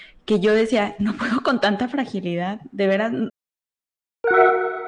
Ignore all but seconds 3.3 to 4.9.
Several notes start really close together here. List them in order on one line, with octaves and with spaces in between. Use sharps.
A#4 F#5 F#4 E5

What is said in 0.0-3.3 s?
que yo decía, no puedo con tanta fragilidad, de veras,